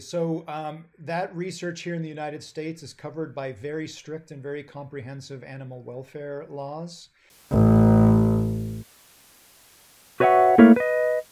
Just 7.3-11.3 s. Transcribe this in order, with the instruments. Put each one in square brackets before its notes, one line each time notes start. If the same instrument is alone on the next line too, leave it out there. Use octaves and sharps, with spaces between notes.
[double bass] A1
[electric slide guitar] F#4 B4 C#5 D#5 E5 F#5
A3 A#3 E4 A#4 C#5
B4 D#5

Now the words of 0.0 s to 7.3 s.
So um, that research here in the United States is covered by very strict and very comprehensive animal welfare laws.